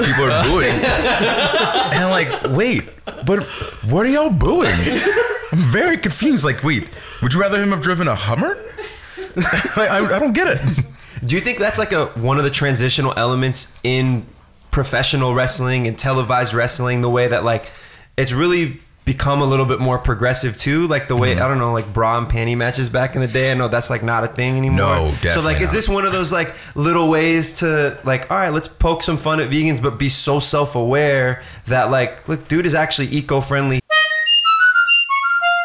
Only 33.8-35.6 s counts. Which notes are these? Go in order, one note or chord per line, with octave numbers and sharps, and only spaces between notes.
D#5
A#6
F7
E6
F#6
F6
F7
C#6
F6
F5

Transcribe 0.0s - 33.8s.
people are booing. and I'm like, "Wait, but what are y'all booing?" I'm very confused. Like, wait, would you rather him have driven a Hummer? like, I, I don't get it. Do you think that's like a one of the transitional elements in professional wrestling and televised wrestling? The way that like it's really become a little bit more progressive too, like the Mm-hmm. way I don't know, like bra and panty matches back in the day. I know that's like not a thing anymore. No, definitely So like, is this one of those like little ways to like, all right, let's poke some fun at vegans, but be so self aware that like, look, dude is actually eco friendly.